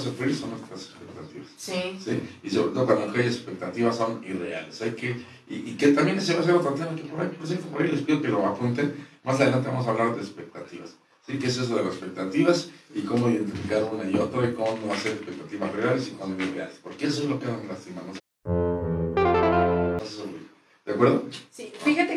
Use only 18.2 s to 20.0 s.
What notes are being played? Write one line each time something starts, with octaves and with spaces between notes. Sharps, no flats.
F2
E2
F2 G4
F4
A4
E4
F4